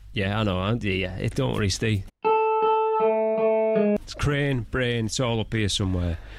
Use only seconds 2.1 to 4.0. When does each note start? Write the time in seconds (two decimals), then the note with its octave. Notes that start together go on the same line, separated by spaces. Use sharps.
2.25 A4
2.62 A4
3.00 A3
3.38 A3
3.76 G#3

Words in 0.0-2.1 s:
Yeah, I know. I, yeah, it, don't worry, Steve.